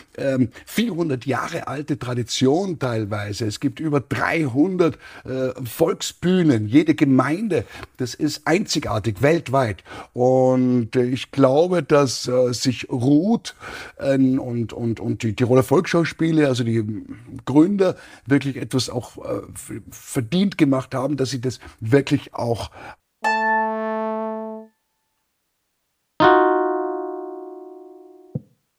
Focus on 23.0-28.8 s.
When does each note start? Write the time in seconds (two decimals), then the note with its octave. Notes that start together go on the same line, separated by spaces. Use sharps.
23.24 A3 A5
26.20 D#4 F4 F#4